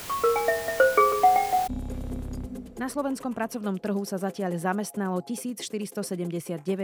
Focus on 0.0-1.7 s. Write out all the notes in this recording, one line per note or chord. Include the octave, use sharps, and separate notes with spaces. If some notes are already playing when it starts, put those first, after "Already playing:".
C#6
A#4
G#5
E5
E5
C5
G#4
G#4
F#5
G5
F#5